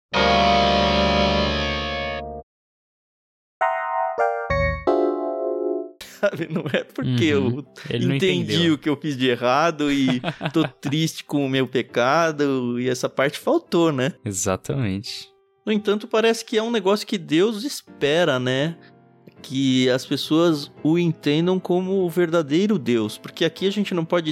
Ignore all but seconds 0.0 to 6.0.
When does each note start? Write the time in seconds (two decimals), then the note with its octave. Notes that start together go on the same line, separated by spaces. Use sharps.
0.14 D2 D#3 F3 G3 A#3 C#5 D#5
3.61 E5 F#5 G5 A#5 C6 D#6
4.18 A#4 D5 F5 G5
4.50 A1 D#2 C#5 A#6 C#7
4.87 D4 F4 F#4 G#4 C5 E5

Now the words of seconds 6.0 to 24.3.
sabe? Não é porque Uhum. eu entendi o que eu fiz de errado e tô triste com o meu pecado e essa parte faltou, né? Exatamente. No entanto, parece que é um negócio que Deus espera, né? Que as pessoas o entendam como o verdadeiro Deus, porque aqui a gente não pode